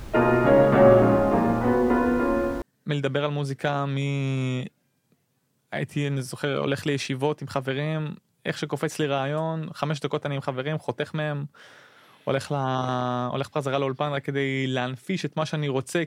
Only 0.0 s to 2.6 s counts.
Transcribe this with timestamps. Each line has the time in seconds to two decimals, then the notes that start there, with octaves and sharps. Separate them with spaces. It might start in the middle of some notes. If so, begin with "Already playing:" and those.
0.14 B2 A#3 F4 A#4 D#5
0.44 C#3 G#3 D#4 A#4 C#5
0.72 A#2 G#3 C#4 F#4 C#5
1.02 F3 G#3 C#4 F4
1.31 A#2 F3 A#3 F4
1.61 B3 F#4 B4
1.90 B3 F4 A#4
2.19 A#3 C#4 F4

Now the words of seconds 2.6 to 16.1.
מלדבר על מוזיקה מ... הייתי אני זוכר הולך לישיבות עם חברים איך שקופץ לי רעיון חמש דקות אני עם חברים חותך מהם. הולך ל... הולך בחזרה לאולפן רק כדי להנפיש את מה שאני רוצה